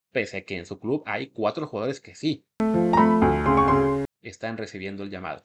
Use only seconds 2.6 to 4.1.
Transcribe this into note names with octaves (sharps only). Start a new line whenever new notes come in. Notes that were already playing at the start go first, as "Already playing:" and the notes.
Already playing: A3
F3
A#5
A3 B5
D2
C#3 C6
C#6
C#3 C6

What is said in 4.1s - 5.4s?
están recibiendo el llamado.